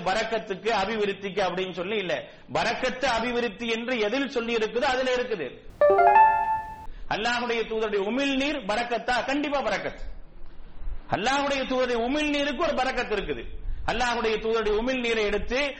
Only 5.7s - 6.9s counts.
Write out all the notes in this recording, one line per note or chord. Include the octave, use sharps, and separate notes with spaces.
D5
G4
F5
G#5
A5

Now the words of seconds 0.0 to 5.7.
பறக்கத்துக்கு அபிவிருத்திக்கு அப்படின்னு சொல்லி இல்ல. பறக்கத்து அபிவிருத்தி என்று எதில் சொல்லி இருக்குதோ அதுல இருக்குது.